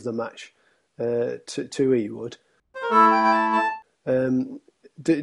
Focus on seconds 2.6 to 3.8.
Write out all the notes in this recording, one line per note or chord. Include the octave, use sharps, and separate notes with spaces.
C5
A#4
A3 E4 A4
G5
G5
A5
A5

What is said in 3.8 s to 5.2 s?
Um, do,